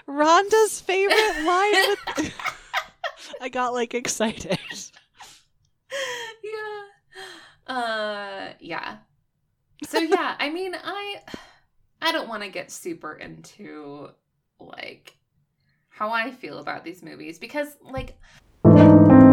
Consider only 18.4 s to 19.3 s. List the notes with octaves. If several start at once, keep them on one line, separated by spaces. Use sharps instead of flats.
G#2 E3 A3
D4
D#4
D4
C4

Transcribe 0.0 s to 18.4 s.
Rhonda's favorite line with I got like excited. yeah. Uh yeah. So yeah, I mean I I don't want to get super into like how I feel about these movies because like